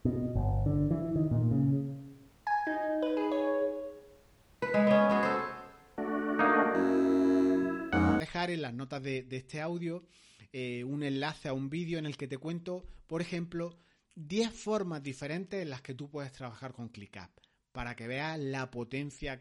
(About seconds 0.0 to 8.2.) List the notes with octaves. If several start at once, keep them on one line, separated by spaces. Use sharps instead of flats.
B2
G1
D3
E3
D#3
A#2
C#3
G#5
D#4
B4
G#4
C#5
B4
G#3
B3 C#4
B3 F#4 G#4
A4 C5
A3 D4 F#4
A#3 D#4
F#2 E4
F2 G#2 A#3 C#4 F#5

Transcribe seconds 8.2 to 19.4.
dejar en las notas de, este audio eh, un enlace a un vídeo en el que te cuento, por ejemplo, 10 formas diferentes en las que tú puedes trabajar con ClickUp para que veas la potencia